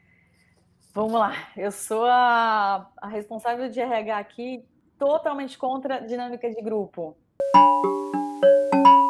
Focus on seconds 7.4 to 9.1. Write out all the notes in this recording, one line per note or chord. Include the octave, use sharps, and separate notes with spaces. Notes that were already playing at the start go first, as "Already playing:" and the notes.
Already playing: C#5
D4 B5
G4
D4
C#5
C#4 A5
B5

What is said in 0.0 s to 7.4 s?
Vamos lá, eu sou a, a responsável de RH aqui, totalmente contra dinâmica de grupo,